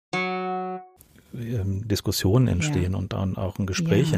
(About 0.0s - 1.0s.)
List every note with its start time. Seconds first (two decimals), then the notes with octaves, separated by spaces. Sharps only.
0.13 F#3